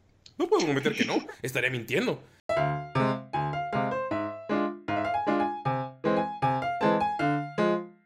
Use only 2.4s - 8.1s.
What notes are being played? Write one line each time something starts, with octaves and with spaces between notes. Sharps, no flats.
E5
D2 F5
C3 G#3
D2 G#5
F5
C3 G#3 F5
C5
G#2 E5
G#3 D4 F4
G#2 F5
E5
F5
G#5
G#3 D4 F4
G#5
C3 G#5
E3 G#3 C4
G#5
C3 G#5
F5
E3 G#3 C4 A5
G#5
D3 F5
F3 G#3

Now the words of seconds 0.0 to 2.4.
No puedo prometer que no, estaría mintiendo.